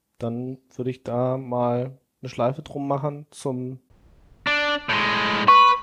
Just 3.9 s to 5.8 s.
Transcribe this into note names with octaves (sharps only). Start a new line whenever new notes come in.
D4
A2 G#3
B4 C#6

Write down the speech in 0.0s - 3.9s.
dann würde ich da mal eine Schleife drum machen zum